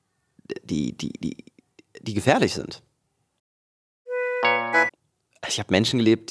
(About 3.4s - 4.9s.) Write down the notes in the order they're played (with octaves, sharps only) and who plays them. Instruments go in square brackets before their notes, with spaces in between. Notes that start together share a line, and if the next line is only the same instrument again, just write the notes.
[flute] B4
[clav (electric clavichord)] A#2 C#5
[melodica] E4 B4 G#5 [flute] B6